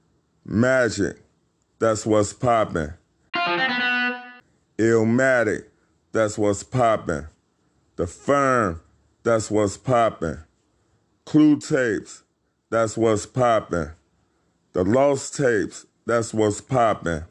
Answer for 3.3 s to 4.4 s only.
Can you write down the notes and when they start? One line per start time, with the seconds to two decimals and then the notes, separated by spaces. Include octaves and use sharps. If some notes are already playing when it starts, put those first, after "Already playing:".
3.35 F4
3.47 F3
3.58 C4
3.69 B3
3.81 B3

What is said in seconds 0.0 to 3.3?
Magic, that's what's poppin'.